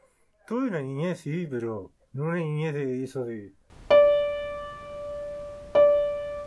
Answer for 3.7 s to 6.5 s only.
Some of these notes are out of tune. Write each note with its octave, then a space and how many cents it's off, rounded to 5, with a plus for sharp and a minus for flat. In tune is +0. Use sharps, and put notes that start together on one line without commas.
D5 -15
D5 -15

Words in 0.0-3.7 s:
Tuve una niñez, sí, pero no una niñez de eso de